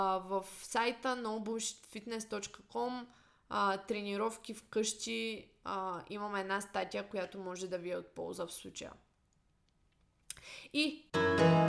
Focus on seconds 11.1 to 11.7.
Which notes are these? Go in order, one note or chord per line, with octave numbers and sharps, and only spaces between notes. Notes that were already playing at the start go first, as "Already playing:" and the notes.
F#2 E4
E3 G#3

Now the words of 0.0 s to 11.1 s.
в сайта nobullshitfitness.com тренировки вкъщи а, имаме една статия, която може да ви е от полза в случая. И